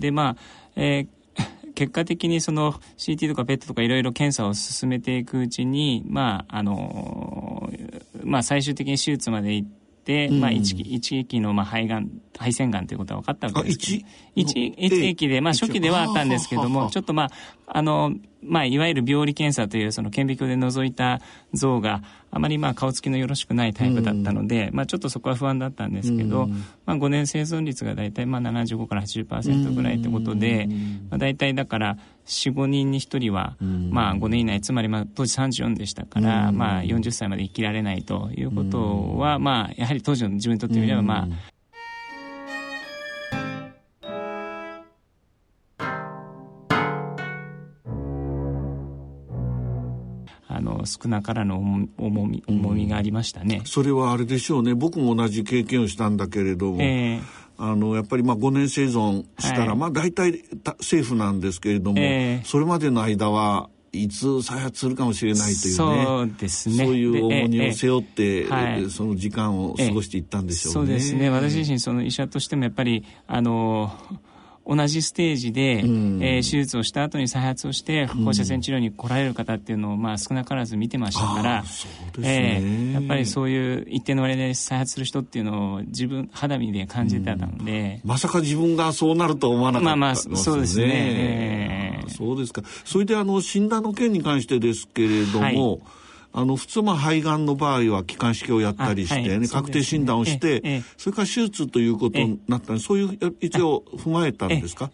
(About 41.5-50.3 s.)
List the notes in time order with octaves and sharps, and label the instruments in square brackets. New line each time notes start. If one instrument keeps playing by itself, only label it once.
[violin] A#4
[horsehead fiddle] C#4
[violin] D#5
[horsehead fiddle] D5 [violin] G#6
[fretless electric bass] A2 D#3 G#3 [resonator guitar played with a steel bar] C4
[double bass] G#3 [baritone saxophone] E4 [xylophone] D5
[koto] C3 D#3 G3 C4
D3 F#3 B3 F4 G#4 F#5
F#4
[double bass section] C#2
B1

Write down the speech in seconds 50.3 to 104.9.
あの少なからぬ重重み重みがありましたね。それはあれでしょうね。僕も同じ経験をしたんだけれども、え あの、やっぱりまあ5年生存したら、はいまあ大体たセーフなんですけれども、ええ。それまでの間は、いつ再発するかもしれないというね。そうですね。そういう重荷を背負って、はい。その時間を過ごしていったんでしょうね。そうですね。私自身その医者としてもやっぱりあの同じステージで、うん。えー手術をした後に再発をして放射線治療に来られる方っていうのを、まあ、少なからず見てましたからね。ええやっぱりそういう一定の割合で再発する人っていうのを自分肌身で感じてたので、まさか自分がそうなると思わなかったまあまあそうですね。ええそうですか。それであの診断の件に関してですけれども、はいあの普通まあ肺がんの場合は気管支鏡をやったりして、ね確定診断をして、それから手術ということになったんでそういう一応踏まえたんですか？